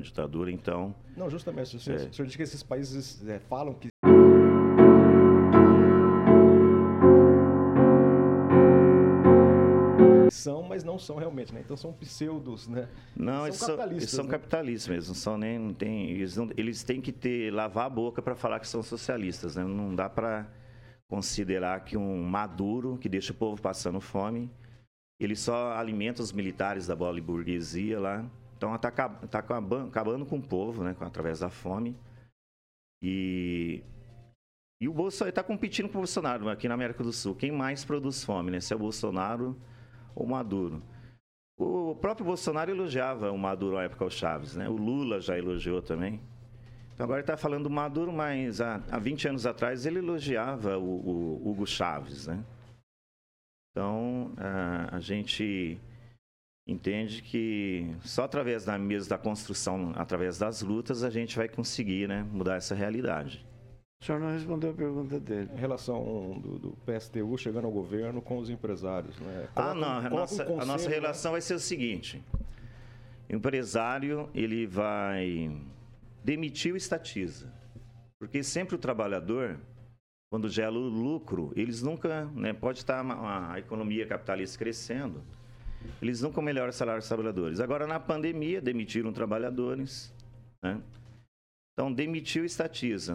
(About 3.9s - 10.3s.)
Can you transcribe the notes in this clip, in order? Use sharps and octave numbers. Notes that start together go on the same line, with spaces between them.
F#1 F#2 F#3 A3 E4
F#1 F#2 F#3 A3 E4
F#1 F#2 F#3 A3 E4
F#1 F#2 F#3 A3 E4
F#1 F#2 F#3 C4
F#1 F#2 F#3 C4
F#1 F#2 F#3 C4
F#1 F#2 F#3 C4
A2 F#3 C4 F#4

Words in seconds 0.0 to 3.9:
ditadura, então... Não, justamente, o senhor, é. o senhor diz que esses países é, falam que